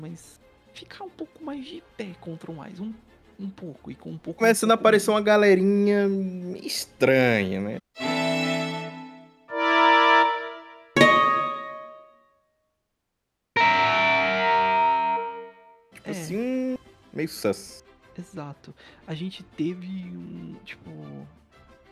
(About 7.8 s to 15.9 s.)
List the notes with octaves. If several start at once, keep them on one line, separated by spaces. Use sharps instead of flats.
E3 C4 D4 A4 E5
E4 A#4 D5
C#5 D#5
A#4 E5